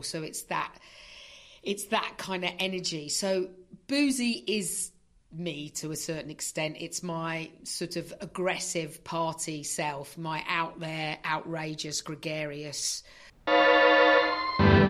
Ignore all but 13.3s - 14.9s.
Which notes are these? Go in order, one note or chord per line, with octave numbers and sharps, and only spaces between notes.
D#4 B4 C#5 F5 A5
C6
E2 G2 D3 G3 A3 B3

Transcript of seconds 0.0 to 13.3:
So it's that, it's that kind of energy. So Boozy is me to a certain extent. It's my sort of aggressive party self, my out there, outrageous, gregarious